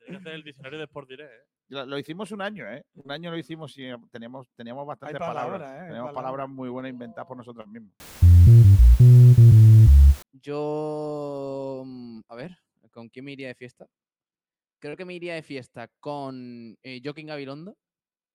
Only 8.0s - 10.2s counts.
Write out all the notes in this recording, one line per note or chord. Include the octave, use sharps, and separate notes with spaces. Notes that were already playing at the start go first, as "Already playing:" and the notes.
F2
A#2
G2
A#1
B2
A#2
A2
C#2